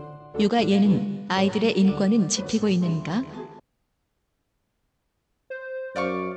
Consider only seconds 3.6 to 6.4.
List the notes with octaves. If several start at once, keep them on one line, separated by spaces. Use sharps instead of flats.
C5
F#2 D5 F5 C#6